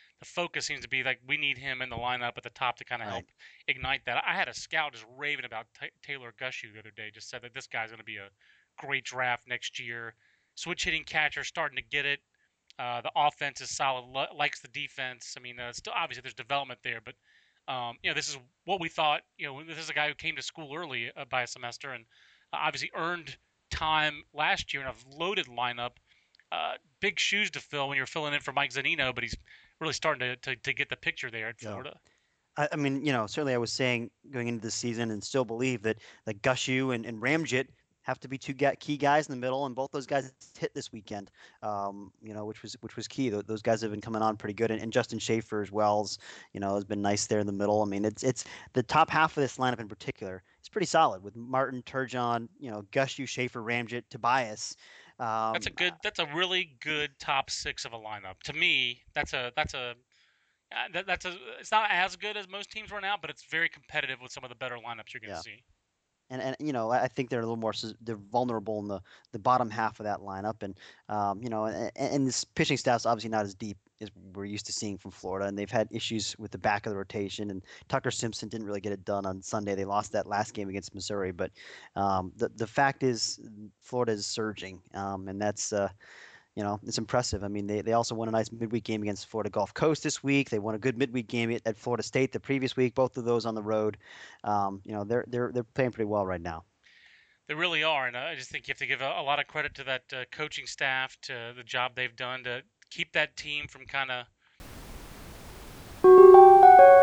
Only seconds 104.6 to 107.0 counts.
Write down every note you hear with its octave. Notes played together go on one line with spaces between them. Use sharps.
F#4
G4
G5
F#5
C#5